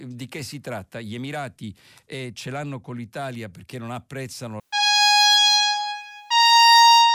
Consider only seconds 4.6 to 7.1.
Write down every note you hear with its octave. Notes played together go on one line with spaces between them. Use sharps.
G#5
A#5